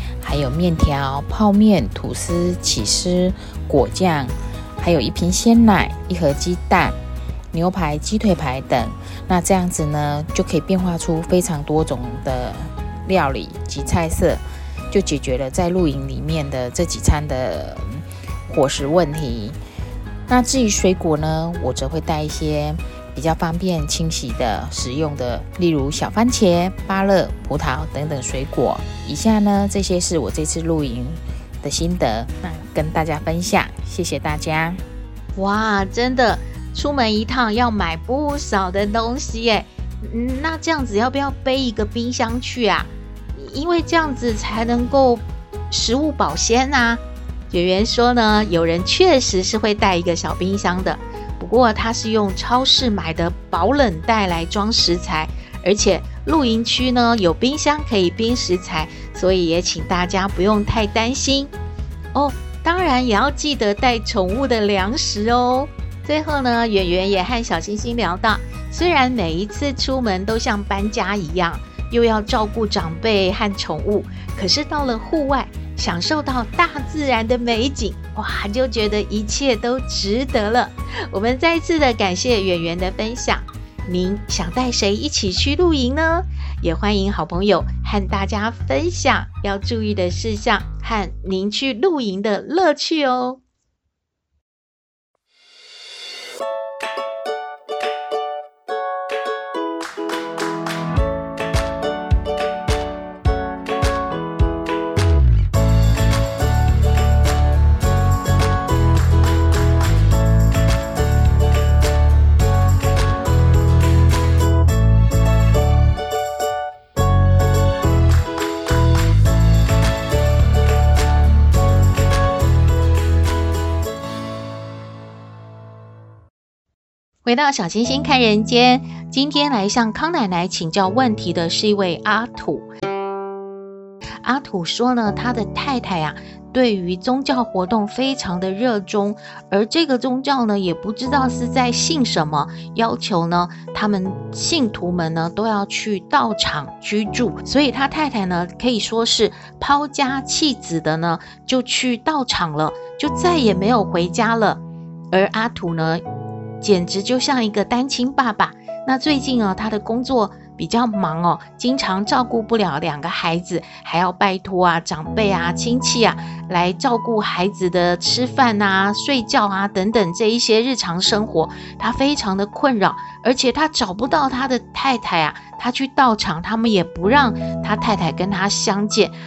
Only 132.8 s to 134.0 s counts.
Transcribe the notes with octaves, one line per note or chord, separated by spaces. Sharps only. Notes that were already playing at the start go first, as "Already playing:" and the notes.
G3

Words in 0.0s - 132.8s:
还有面条、泡面、吐司、起司、果酱，还有一瓶鲜奶、一盒鸡蛋、牛排、鸡腿排等。那这样子呢，就可以变化出非常多种的料理及菜色，就解决了在露营里面的这几餐的伙食问题。那至于水果呢，我则会带一些。比较方便清洗的食用的，例如小番茄、芭乐、葡萄等等水果。以下呢，这些是我这次露营的心得，那跟大家分享。谢谢大家。哇，真的出门一趟要买不少的东西耶。嗯，那这样子要不要背一个冰箱去啊？因为这样子才能够食物保鲜啊。圆圆说呢，有人确实是会带一个小冰箱的。不过它是用超市买的保冷袋来装食材，而且露营区呢有冰箱可以冰食材，所以也请大家不用太担心哦。当然也要记得带宠物的粮食哦。最后呢，圆圆也和小星星聊到，虽然每一次出门都像搬家一样，又要照顾长辈和宠物，可是到了户外，享受到大自然的美景，哇，就觉得一切都值得了。我们再次的感谢圆圆的分享。您想带谁一起去露营呢？也欢迎好朋友和大家分享要注意的事项和您去露营的乐趣哦。回到小星星看人间，今天来向康奶奶请教问题的是一位阿土。